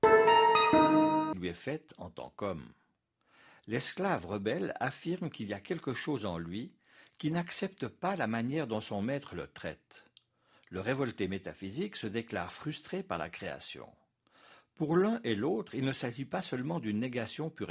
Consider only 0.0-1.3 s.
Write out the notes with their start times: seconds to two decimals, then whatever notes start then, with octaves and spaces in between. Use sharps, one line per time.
0.03 A4
0.27 A#5
0.55 D#6
0.73 D#4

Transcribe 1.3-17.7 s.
lui est faite en tant qu'homme. L'esclave rebelle affirme qu'il y a quelque chose en lui qui n'accepte pas la manière dont son maître le traite. Le révolté métaphysique se déclare frustré par la création. Pour l'un et l'autre, il ne s'agit pas seulement d'une négation pure